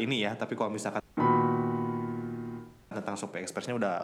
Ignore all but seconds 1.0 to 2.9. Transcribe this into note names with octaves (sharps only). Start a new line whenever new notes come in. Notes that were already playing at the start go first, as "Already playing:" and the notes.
A#2 D#3 B3 F#4 B5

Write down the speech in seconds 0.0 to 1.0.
ini ya, tapi kalau misalkan